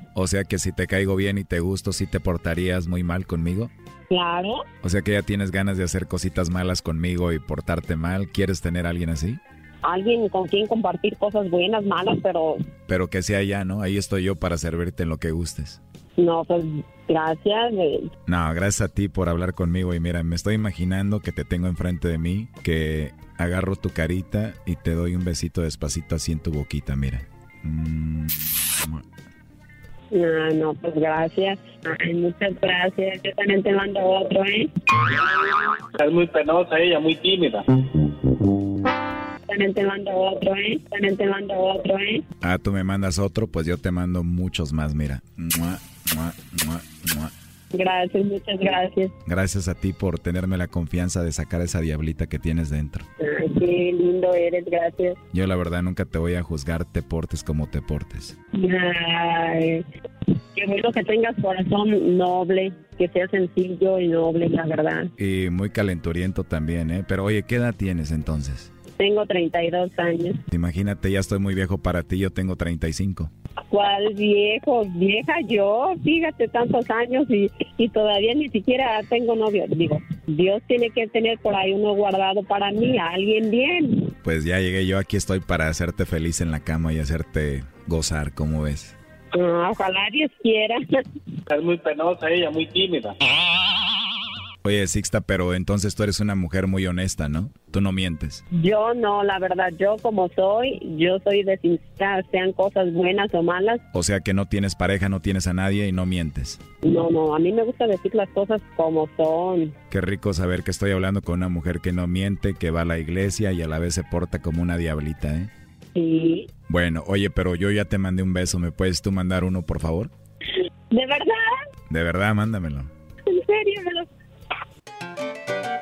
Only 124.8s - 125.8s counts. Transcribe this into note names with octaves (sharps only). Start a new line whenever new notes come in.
G#4
F3
A3 C4 D5
E5
F#3 D4 G4 B4
A#3 G4 F#5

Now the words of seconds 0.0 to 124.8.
O sea que si te caigo bien y te gusto, ¿sí te portarías muy mal conmigo? Claro. O sea que ya tienes ganas de hacer cositas malas conmigo y portarte mal. ¿Quieres tener a alguien así? Alguien con quien compartir cosas buenas, malas, pero... Pero que sea ya, ¿no? Ahí estoy yo para servirte en lo que gustes. No, pues gracias. No, gracias a ti por hablar conmigo y mira, me estoy imaginando que te tengo enfrente de mí, que agarro tu carita y te doy un besito despacito así en tu boquita, mira. Mm. No, no, pues gracias. Ay, muchas gracias. Yo también te mando otro, ¿eh? Es muy penosa ella, muy tímida. También te mando otro, ¿eh? También te mando otro, ¿eh? Ah, tú me mandas otro, pues yo te mando muchos más, mira. Gracias, muchas gracias. Gracias a ti por tenerme la confianza de sacar esa diablita que tienes dentro. Ay, qué lindo eres, gracias. Yo la verdad nunca te voy a juzgar, te portes como te portes. Ay, qué bueno que tengas corazón noble, que sea sencillo y noble, la verdad. Y muy calenturiento también, ¿eh? Pero oye, ¿qué edad tienes entonces? Tengo 32 años. Imagínate, ya estoy muy viejo para ti, yo tengo 35. ¿Cuál viejo? Vieja yo, fíjate, tantos años y, y todavía ni siquiera tengo novio. Digo, Dios tiene que tener por ahí uno guardado para mí, a alguien bien. Pues ya llegué, yo aquí estoy para hacerte feliz en la cama y hacerte gozar, ¿cómo ves? Ah, ojalá Dios quiera. Es muy penosa ella, muy tímida. Oye, Sixta, pero entonces tú eres una mujer muy honesta, ¿no? Tú no mientes. Yo no, la verdad, yo como soy, yo soy de sincera, sean cosas buenas o malas. O sea que no tienes pareja, no tienes a nadie y no mientes. No, no, a mí me gusta decir las cosas como son. Qué rico saber que estoy hablando con una mujer que no miente, que va a la iglesia y a la vez se porta como una diablita, ¿eh? Sí. Bueno, oye, pero yo ya te mandé un beso, ¿me puedes tú mandar uno, por favor? ¿De verdad? De verdad, mándamelo. ¿En serio? Me lo...